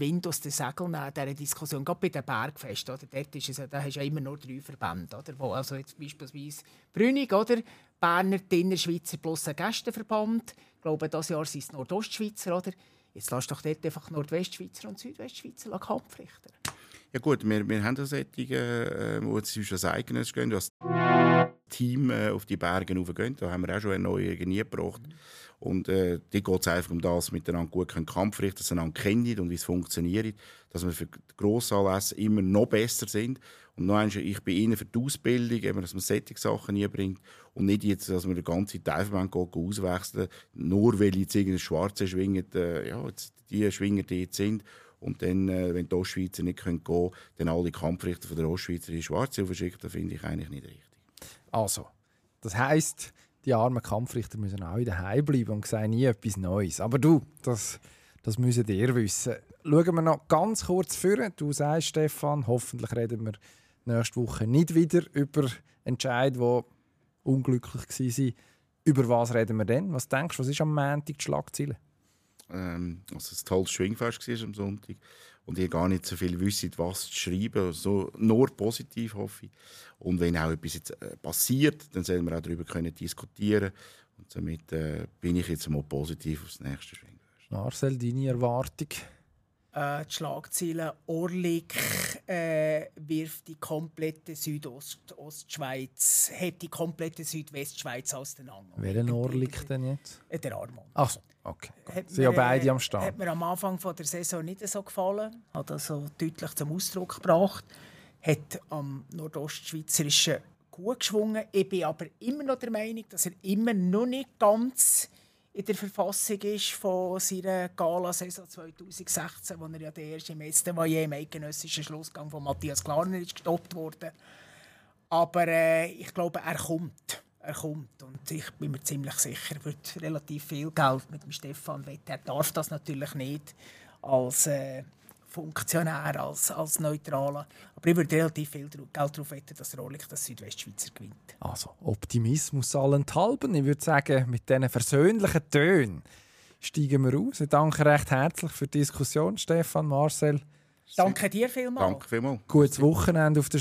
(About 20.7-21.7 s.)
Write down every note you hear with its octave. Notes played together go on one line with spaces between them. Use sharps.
B2 E3 F4 F#4